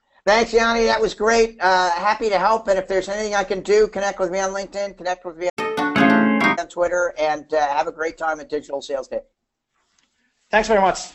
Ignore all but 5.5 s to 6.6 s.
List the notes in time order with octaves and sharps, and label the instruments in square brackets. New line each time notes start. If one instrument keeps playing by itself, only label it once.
[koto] A4 D#5
D4 F#4
[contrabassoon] A1 [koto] C#3 G#4 F#5 [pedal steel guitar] A3 C#4 C5
[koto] D4
[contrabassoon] G#1 [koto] D#4 E4 [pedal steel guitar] G4 F5 C#6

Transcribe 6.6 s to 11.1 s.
on Twitter, and uh, have a great time at Digital Sales Day. Thanks very much.